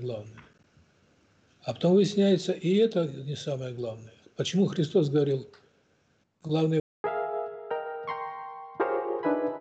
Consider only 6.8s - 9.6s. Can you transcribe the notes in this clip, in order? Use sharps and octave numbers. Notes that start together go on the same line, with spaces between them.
G#4 A#4 E5 F5
A#4 D#5 G5 F6
G5 A#5 C6 C#6
F4 G4 G#4 A#4 C5 C#5
D4 D#4 B4 E5 G#5 B5